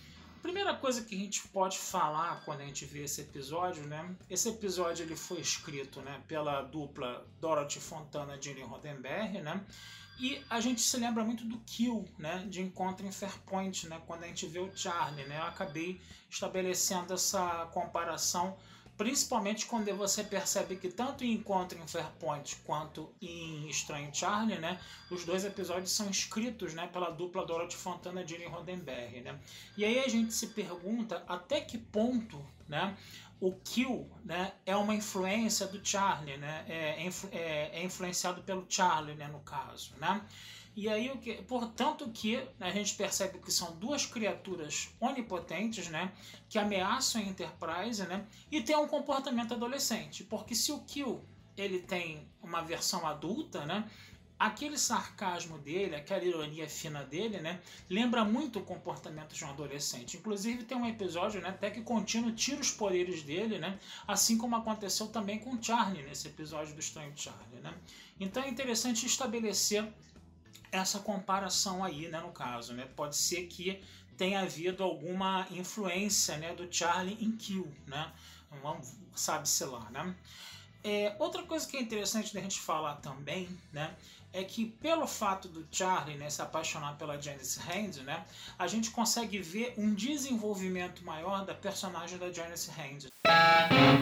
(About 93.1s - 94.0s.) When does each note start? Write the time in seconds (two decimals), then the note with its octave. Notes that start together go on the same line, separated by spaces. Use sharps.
93.26 E5 G#5
93.72 C#3 C4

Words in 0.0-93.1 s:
Primeira coisa que a gente pode falar quando a gente vê esse episódio, né? Esse episódio ele foi escrito, né, pela dupla Dorothy Fontana e Gene Roddenberry, né? E a gente se lembra muito do Kill, né, de Encontro em Fairpoint, né, quando a gente vê o Charlie, né? Eu acabei estabelecendo essa comparação Principalmente quando você percebe que tanto em Encontro em Fairpoint quanto em Estranho Charlie, né, os dois episódios são escritos né, pela dupla Dorothy Fontana e Gene Roddenberry. Né? E aí a gente se pergunta até que ponto né, o Kill né, é uma influência do Charlie, né, é, é, é influenciado pelo Charlie, né, no caso. Né? E aí, o que, portanto, que a gente percebe que são duas criaturas onipotentes, né, que ameaçam a Enterprise, né, e tem um comportamento adolescente, porque se o Kill ele tem uma versão adulta, né, aquele sarcasmo dele, aquela ironia fina dele, né, lembra muito o comportamento de um adolescente. Inclusive tem um episódio, né, até que contínuo tira os poderes dele, né, assim como aconteceu também com Charlie nesse episódio do Estranho Charlie, né. Então é interessante estabelecer essa comparação aí, né, no caso, né? Pode ser que tenha havido alguma influência, né, do Charlie em Kill, né? Sabe-se lá, né? É, outra coisa que é interessante da gente falar também, né, é que pelo fato do Charlie né, se apaixonar pela Janice Hand, né, a gente consegue ver um desenvolvimento maior da personagem da Janice Hand.